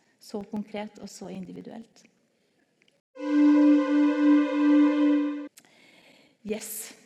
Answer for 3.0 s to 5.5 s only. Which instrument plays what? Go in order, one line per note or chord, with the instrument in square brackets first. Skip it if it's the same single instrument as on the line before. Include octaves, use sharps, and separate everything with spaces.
[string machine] D4 B4 C5